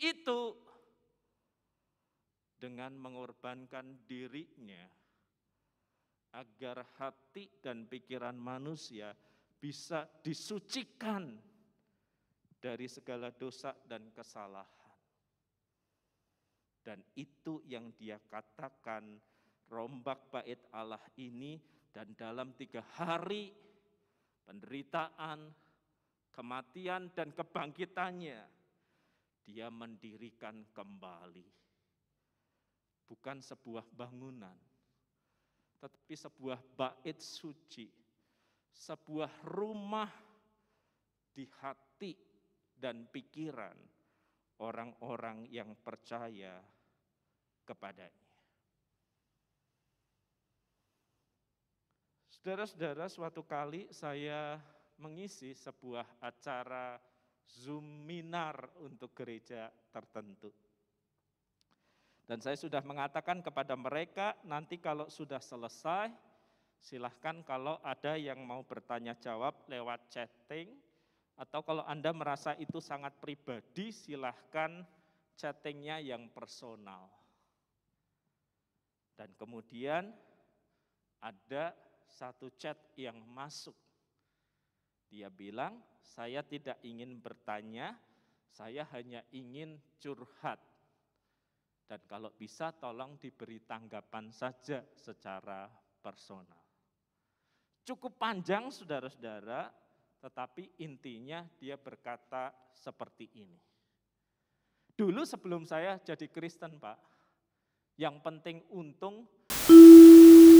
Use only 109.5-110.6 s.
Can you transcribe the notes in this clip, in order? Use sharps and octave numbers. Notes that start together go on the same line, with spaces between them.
E4